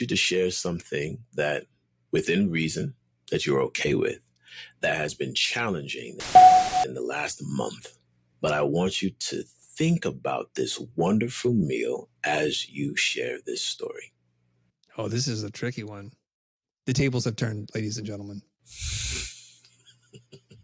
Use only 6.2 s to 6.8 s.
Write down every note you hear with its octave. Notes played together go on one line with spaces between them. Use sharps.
F#5